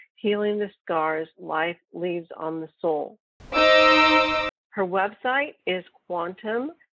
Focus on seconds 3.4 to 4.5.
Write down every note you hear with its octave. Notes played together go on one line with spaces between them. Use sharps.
D#4 C5 D#5 D6 E6